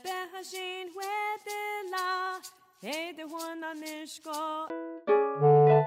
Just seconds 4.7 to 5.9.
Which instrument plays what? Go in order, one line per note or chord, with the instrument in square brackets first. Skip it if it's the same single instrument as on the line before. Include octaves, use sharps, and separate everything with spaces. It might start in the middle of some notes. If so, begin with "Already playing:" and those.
Already playing: [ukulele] E4 B4
C#4 G#4 D5
[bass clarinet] D3
[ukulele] B4 E5 A5